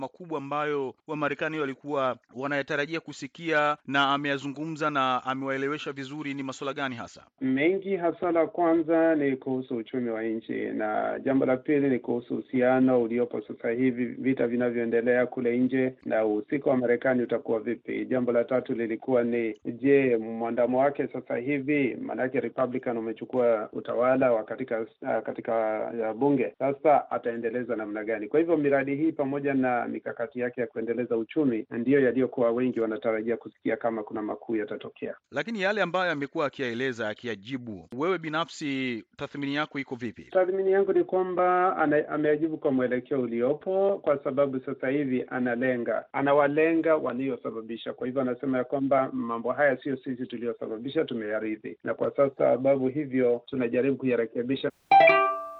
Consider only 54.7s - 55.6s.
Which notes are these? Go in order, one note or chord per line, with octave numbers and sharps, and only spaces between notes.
G5
E5
G4